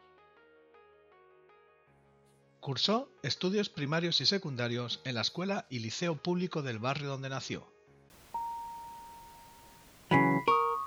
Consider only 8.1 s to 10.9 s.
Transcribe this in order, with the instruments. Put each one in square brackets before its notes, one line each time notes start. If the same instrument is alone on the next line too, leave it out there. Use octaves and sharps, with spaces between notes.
[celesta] A#5
[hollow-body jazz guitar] C#3 E3 F#3 [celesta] B5 B6 C7
[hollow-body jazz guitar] A#4 [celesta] C#6 D#6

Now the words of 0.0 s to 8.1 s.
Cursó estudios primarios y secundarios en la escuela y liceo público del barrio donde nació.